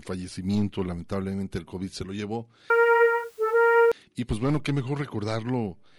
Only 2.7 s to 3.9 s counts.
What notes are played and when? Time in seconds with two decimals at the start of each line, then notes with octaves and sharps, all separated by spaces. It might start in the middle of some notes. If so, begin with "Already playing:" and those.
Already playing: A#4
3.40 A4
3.52 A#4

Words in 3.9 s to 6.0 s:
y pues bueno, qué mejor recordarlo